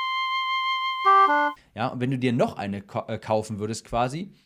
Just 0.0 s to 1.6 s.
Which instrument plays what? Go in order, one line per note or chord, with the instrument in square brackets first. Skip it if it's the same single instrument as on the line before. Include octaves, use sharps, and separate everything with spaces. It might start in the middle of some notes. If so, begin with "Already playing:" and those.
Already playing: [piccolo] C6
[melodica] G4
D4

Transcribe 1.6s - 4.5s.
Ja, und wenn du dir noch eine äh, kaufen würdest, quasi,